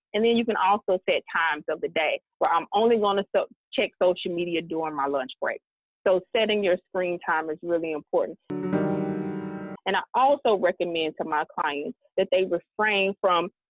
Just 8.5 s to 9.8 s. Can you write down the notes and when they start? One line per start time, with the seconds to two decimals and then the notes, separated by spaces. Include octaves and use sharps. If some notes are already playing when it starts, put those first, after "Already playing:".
Already playing: D3 F#3
8.63 F#3
8.73 D#3 G3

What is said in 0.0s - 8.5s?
And then you can also set times of the day where I'm only going to so- check social media during my lunch break. So setting your screen time is really important.